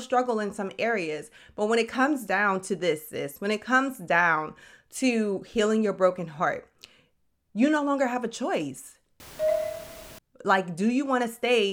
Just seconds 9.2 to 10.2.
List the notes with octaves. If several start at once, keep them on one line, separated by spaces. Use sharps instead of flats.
D#5
E5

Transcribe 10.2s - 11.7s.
like, do you want to stay